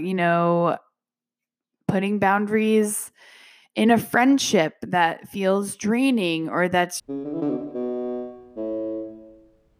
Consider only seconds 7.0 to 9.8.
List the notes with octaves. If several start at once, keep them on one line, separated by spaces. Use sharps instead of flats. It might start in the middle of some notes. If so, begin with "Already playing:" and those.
C#3
D3
E3
D3
B2
B2
A2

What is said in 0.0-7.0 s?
you know putting boundaries in a friendship that feels draining or that's